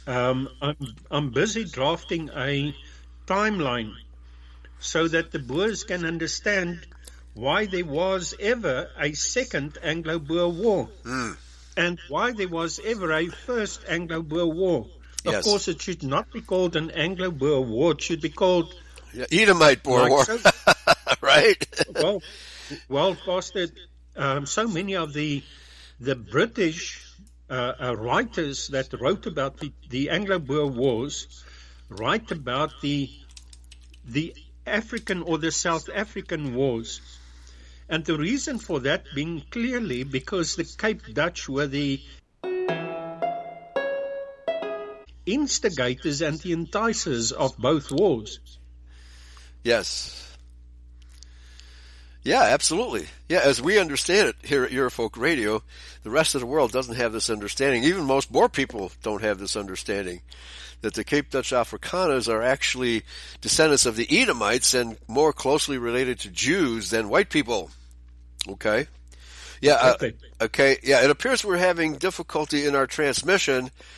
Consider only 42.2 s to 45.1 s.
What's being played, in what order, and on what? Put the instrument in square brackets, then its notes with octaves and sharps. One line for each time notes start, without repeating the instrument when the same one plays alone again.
[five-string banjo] F#4
E3
F5
C#5
E5
G#4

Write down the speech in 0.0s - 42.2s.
Um, I'm, I'm busy drafting a timeline so that the Boers can understand why there was ever a second Anglo-Boer war. Mm. And why there was ever a first Anglo-Boer war. Of yes. course, it should not be called an Anglo-Boer war. It should be called yeah, Edomite Boer like War, so, right? well, well, Pastor, um, so many of the the British uh, uh, writers that wrote about the, the Anglo-Boer wars write about the the African or the South African wars, And the reason for that being clearly because the Cape Dutch were the